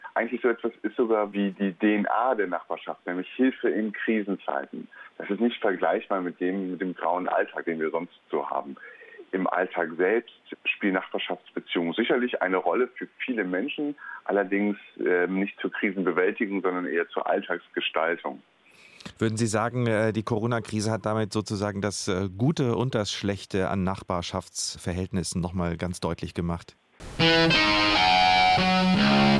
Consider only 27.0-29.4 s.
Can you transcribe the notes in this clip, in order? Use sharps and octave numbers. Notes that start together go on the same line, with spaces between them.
E3
D#4 C5
F#5 G#5
F#3
C#2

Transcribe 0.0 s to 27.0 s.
eigentlich so etwas ist sogar wie die DNA der Nachbarschaft, nämlich Hilfe in Krisenzeiten. Das ist nicht vergleichbar mit dem, mit dem grauen Alltag, den wir sonst so haben. Im Alltag selbst spielen Nachbarschaftsbeziehungen sicherlich eine Rolle für viele Menschen, allerdings äh, nicht zur Krisenbewältigung, sondern eher zur Alltagsgestaltung. Würden Sie sagen, äh, die Corona-Krise hat damit sozusagen das äh, Gute und das Schlechte an Nachbarschaftsverhältnissen nochmal ganz deutlich gemacht?